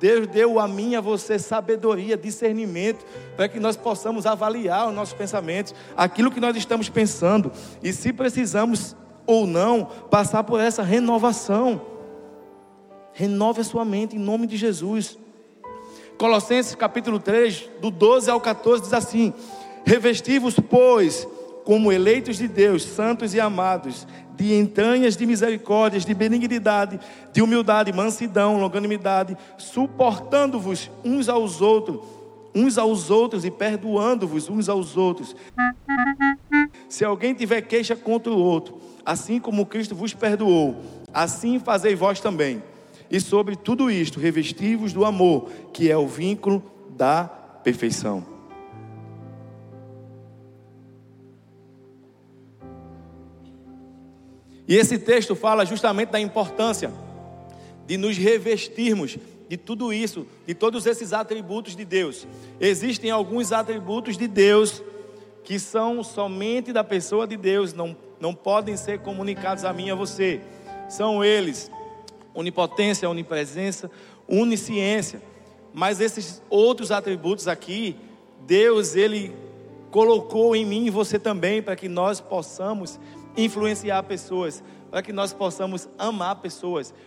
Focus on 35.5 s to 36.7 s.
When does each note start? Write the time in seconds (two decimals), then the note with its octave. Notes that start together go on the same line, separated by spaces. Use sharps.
35.58 B3
35.89 C#4
35.97 B3
36.05 C#4
36.20 C#4
36.52 D4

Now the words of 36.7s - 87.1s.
Se alguém tiver queixa contra o outro, assim como Cristo vos perdoou, assim fazei vós também. E sobre tudo isto, revestivos do amor, que é o vínculo da perfeição. E esse texto fala justamente da importância de nos revestirmos de tudo isso, de todos esses atributos de Deus. Existem alguns atributos de Deus que são somente da pessoa de Deus, não, não podem ser comunicados a mim e a você. São eles: onipotência, onipresença, onisciência. Mas esses outros atributos aqui, Deus, Ele colocou em mim e você também, para que nós possamos influenciar pessoas, para que nós possamos amar pessoas.